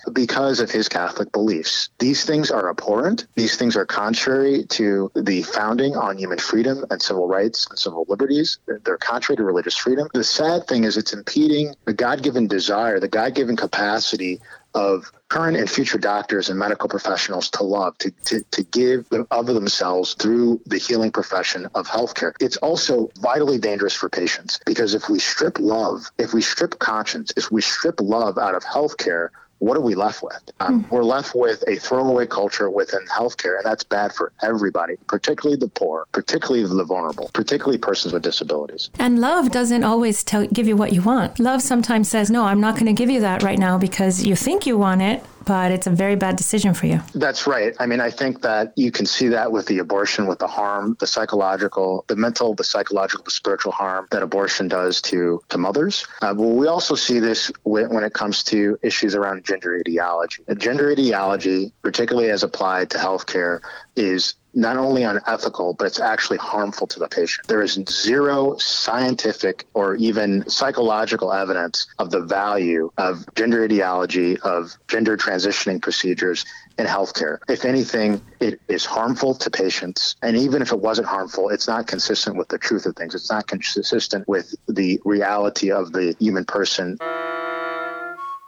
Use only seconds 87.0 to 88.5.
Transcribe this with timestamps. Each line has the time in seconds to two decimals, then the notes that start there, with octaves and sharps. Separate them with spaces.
87.01 E3 F4
88.16 C#6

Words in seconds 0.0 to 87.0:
because of his Catholic beliefs. These things are are abhorrent. These things are contrary to the founding on human freedom and civil rights and civil liberties. They're, contrary to religious freedom. The sad thing is it's impeding the God given desire, the God given capacity of current and future doctors and medical professionals to love, to, to, to give of themselves through the healing profession of healthcare. It's also vitally dangerous for patients because if we strip love, if we strip conscience, if we strip love out of healthcare, what are we left with? Um, mm. We're left with a throwaway culture within healthcare, and that's bad for everybody, particularly the poor, particularly the vulnerable, particularly persons with disabilities. And love doesn't always tell give you what you want. Love sometimes says, "No, I'm not going to give you that right now because you think you want it, but it's a very bad decision for you. That's right. I mean, I think that you can see that with the abortion, with the harm, the psychological, the mental, the psychological, the spiritual harm that abortion does to to mothers. Uh, but we also see this when, when it comes to issues around gender ideology. Gender ideology, particularly as applied to healthcare, is not only unethical, but it's actually harmful to the patient. There is zero scientific or even psychological evidence of the value of gender ideology, of gender transitioning procedures in healthcare. If anything, it is harmful to patients. And even if it wasn't harmful, it's not consistent with the truth of things. It's not consistent with the reality of the human person